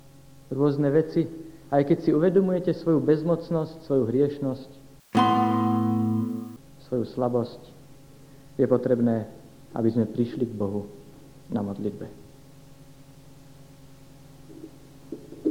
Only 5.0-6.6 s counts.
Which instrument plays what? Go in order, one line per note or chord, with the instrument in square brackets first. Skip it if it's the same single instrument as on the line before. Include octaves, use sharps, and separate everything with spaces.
[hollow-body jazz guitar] A2 B3 C6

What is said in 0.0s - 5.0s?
rôzne veci, aj keď si uvedomujete svoju bezmocnosť, svoju hriešnosť,